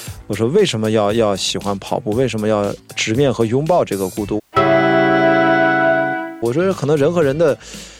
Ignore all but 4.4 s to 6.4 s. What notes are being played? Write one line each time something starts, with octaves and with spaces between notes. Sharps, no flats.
C#3 G3 E4 E5 F#5